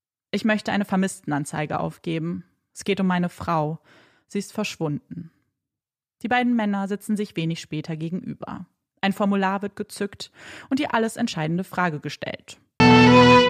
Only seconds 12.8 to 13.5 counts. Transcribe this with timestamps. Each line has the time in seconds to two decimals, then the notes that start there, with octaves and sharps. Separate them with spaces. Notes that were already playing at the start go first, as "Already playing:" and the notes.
Already playing: E2 B2 F#3 B3 A4
13.07 B4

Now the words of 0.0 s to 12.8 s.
Ich möchte eine Vermisstenanzeige aufgeben. Es geht um meine Frau. Sie ist verschwunden. Die beiden Männer sitzen sich wenig später gegenüber. Ein Formular wird gezückt und die alles entscheidende Frage gestellt.